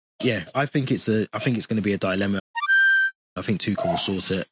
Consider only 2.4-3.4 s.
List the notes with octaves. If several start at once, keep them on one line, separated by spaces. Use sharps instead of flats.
A#5
D6
G6